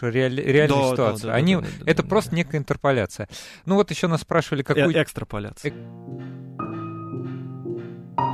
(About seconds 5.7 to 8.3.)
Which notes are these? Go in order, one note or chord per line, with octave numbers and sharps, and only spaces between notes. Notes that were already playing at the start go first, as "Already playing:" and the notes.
Already playing: A#2 F3
C3 F3
A2 E3 D#6
C3 F3
A#2 F3
C3 A#5